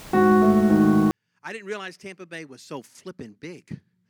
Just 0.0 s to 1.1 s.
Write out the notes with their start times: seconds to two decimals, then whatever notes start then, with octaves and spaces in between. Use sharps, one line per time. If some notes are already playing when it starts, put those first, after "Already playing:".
0.13 G#2 F#4
0.42 A3
0.70 D#3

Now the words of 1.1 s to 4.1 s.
I didn't realize Tampa Bay was so flippin' big.